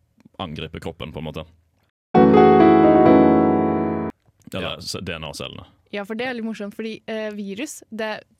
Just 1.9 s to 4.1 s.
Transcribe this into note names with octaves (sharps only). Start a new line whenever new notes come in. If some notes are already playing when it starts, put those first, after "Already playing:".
F#2 E3 A3 F#4
G#4
F#4
E4
D#4
F#4
F#2 E3 A3 E4